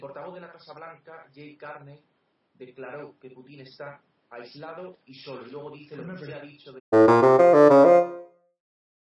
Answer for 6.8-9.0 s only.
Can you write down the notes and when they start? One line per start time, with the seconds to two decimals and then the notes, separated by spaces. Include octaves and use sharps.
6.93 A2
7.08 A#2
7.22 C3
7.39 F3
7.54 D3
7.70 C#3
7.85 F3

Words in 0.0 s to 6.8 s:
portavoz de la Casa Blanca, Jay Carney, declaró que Putin está aislado y solo. Y luego dice lo que se ha dicho de